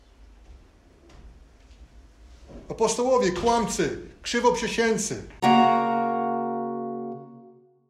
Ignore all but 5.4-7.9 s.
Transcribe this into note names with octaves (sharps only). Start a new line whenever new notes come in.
C#3 A#3 F#4 F#5 A#5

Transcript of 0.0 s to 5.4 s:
Apostołowie, kłamcy, krzywoprzysięcy,